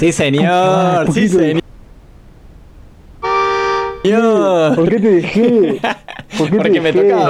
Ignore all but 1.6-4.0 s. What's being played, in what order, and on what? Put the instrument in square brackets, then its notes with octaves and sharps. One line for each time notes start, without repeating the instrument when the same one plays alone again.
[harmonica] G4 A#4 [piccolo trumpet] D6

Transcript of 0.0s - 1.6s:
Sí, señor. ¿Por Sí, qué te dejé?